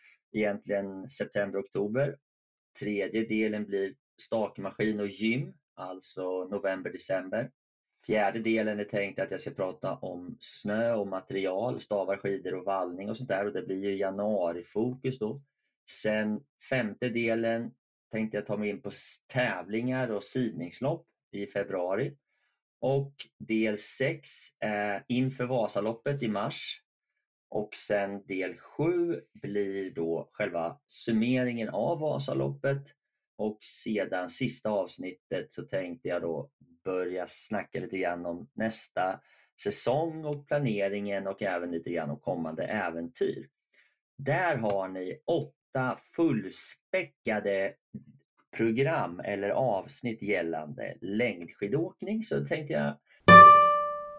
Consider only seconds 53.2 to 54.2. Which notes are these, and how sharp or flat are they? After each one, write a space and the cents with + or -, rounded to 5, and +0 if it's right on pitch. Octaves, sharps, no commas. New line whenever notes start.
D5 +5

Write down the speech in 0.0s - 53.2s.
Egentligen september-oktober. Tredje delen blir stakmaskin och gym, alltså november-december. Fjärde delen är tänkt att jag ska prata om snö och material, stavar, skidor och vallning och sånt där och det blir ju januari-fokus då. Sen femte delen tänkte jag ta mig in på tävlingar och sidningslopp i februari. Och del 6 eh, inför Vasaloppet i mars. Och sen del 7 blir då själva summeringen av Vasaloppet. Och sedan sista avsnittet så tänkte jag då börja snacka lite grann om nästa säsong och planeringen och även lite grann om kommande äventyr. Där har ni åtta fullspäckade program eller avsnitt gällande längdskidåkning så tänkte jag